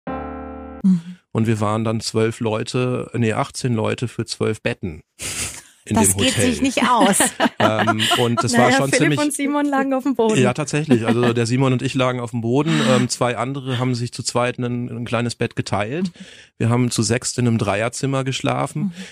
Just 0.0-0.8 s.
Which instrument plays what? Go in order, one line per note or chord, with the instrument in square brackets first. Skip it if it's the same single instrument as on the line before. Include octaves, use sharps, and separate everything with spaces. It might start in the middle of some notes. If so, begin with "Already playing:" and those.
[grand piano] D2 C4